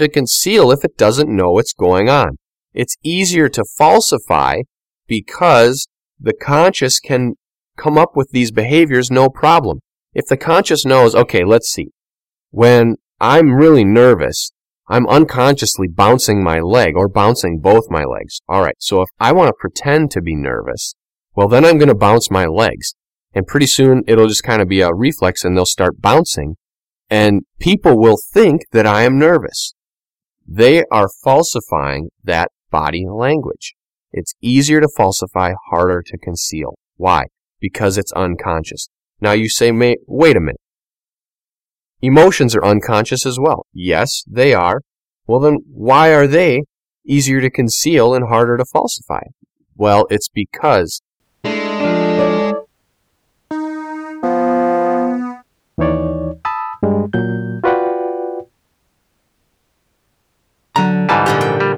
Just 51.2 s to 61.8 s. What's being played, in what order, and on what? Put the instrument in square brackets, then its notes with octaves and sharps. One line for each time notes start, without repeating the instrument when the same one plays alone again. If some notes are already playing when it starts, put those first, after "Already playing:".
[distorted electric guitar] G#3 [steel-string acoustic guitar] A3 D4 E4
[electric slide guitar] F3 D4 [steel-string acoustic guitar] G4 [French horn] A4
[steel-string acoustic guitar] E4 C#5 D5
[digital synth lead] D#4
[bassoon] F3 [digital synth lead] B3
[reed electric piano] D#2 E3 D#4 C#5 D5
A5 B5 D#6 E6
G2 G3 G#3
A#2 F#3 G6
F4 F#4 B4 D5 F#5 G5
[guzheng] D3 [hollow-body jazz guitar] F#3 A#5
[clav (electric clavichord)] G#2 E3 G3 [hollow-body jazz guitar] G#5 A5
[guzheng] A#2 D3 F3 [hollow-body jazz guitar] G4
[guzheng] G5
[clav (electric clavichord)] G3